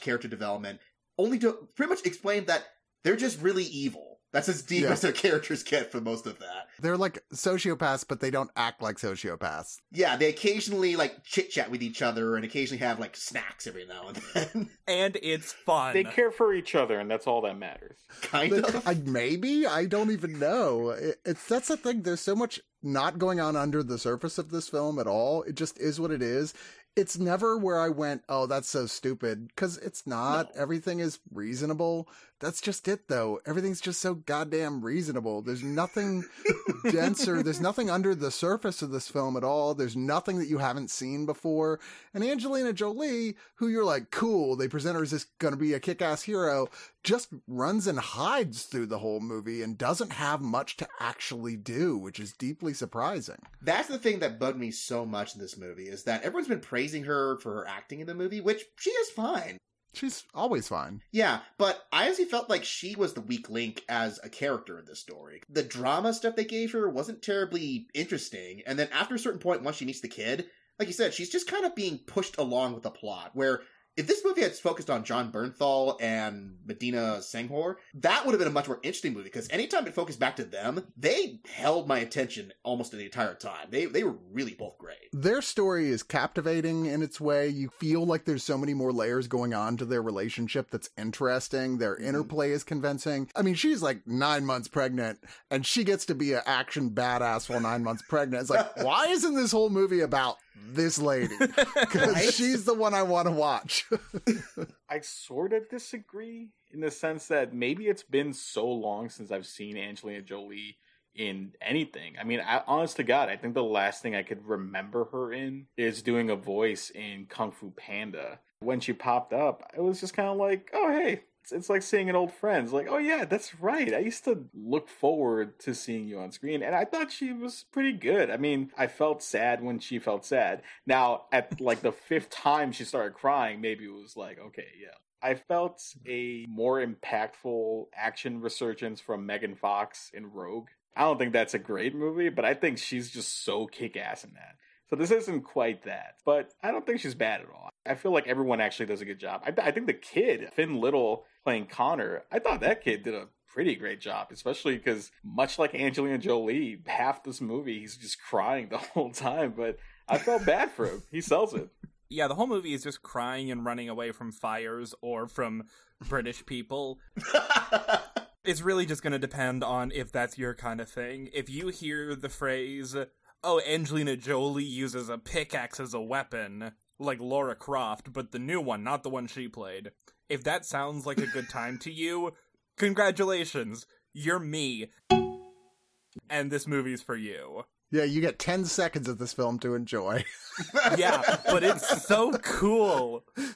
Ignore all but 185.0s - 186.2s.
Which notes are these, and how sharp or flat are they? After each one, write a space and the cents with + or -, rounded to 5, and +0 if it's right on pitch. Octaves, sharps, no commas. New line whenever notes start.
F#4 +0 G#5 +0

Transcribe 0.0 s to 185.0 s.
character development, only to pretty much explain that they're just really evil. That's as deep Yeah. as their characters get for most of that. They're like sociopaths, but they don't act like sociopaths. Yeah, they occasionally like chit chat with each other and occasionally have like snacks every now and then. And it's fun. They care for each other, and that's all that matters. kind of. I, maybe I don't even know. It, it's that's the thing. There's so much not going on under the surface of this film at all. It just is what it is. It's never where I went, oh, that's so stupid, because it's not. No. Everything is reasonable. That's just it, though. Everything's just so goddamn reasonable. There's nothing denser. There's nothing under the surface of this film at all. There's nothing that you haven't seen before. And Angelina Jolie, who you're like, cool, they present her as this gonna be a kick ass hero. just runs and hides through the whole movie and doesn't have much to actually do, which is deeply surprising. That's the thing that bugged me so much in this movie is that everyone's been praising her for her acting in the movie, which she is fine. She's always fine. Yeah, but I honestly felt like she was the weak link as a character in this story. The drama stuff they gave her wasn't terribly interesting, and then after a certain point, once she meets the kid, like you said, she's just kind of being pushed along with the plot, where if this movie had focused on Jon Bernthal and Medina Senghore, that would have been a much more interesting movie because anytime it focused back to them, they held my attention almost the entire time. They they were really both great. Their story is captivating in its way. You feel like there's so many more layers going on to their relationship that's interesting. Their Mm-hmm. interplay is convincing. I mean, she's like nine months pregnant and she gets to be an action badass while nine months pregnant. It's like, why isn't this whole movie about this lady? Because Right? she's the one I want to watch. I sort of disagree in the sense that maybe it's been so long since I've seen Angelina Jolie in anything. I mean, I, honest to God, I think the last thing I could remember her in is doing a voice in Kung Fu Panda. When she popped up, it was just kind of like, oh, hey, it's, like seeing an old friend. It's like, oh, yeah, that's right. I used to look forward to seeing you on screen, and I thought she was pretty good. I mean, I felt sad when she felt sad. Now, at like the fifth time she started crying, maybe it was like, okay, yeah. I felt a more impactful action resurgence from Megan Fox in Rogue. I don't think that's a great movie, but I think she's just so kick ass in that. So this isn't quite that, but I don't think she's bad at all. I feel like everyone actually does a good job. I, I think the kid, Finn Little, playing Connor, I thought that kid did a pretty great job, especially because much like Angelina Jolie, half this movie he's just crying the whole time. But I felt bad for him. He sells it. Yeah, the whole movie is just crying and running away from fires or from British people. It's really just going to depend on if that's your kind of thing. If you hear the phrase, oh, Angelina Jolie uses a pickaxe as a weapon, like Lara Croft, but the new one, not the one she played. If that sounds like a good time to you, congratulations. You're me,